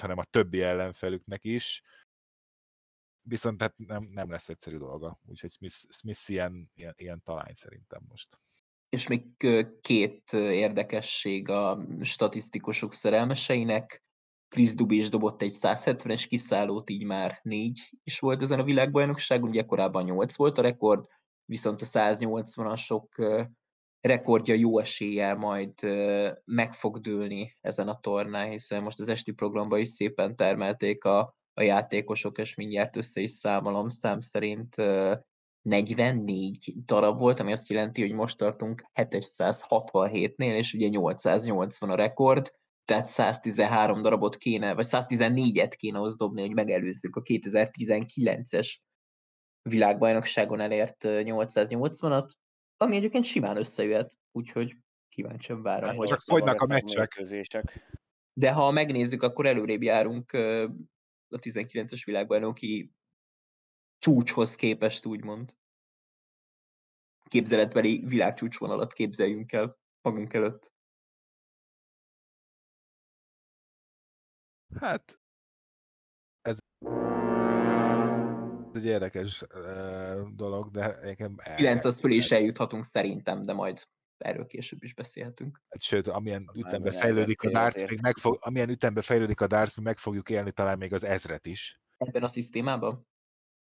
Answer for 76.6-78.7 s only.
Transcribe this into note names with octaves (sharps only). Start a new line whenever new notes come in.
B1 A#2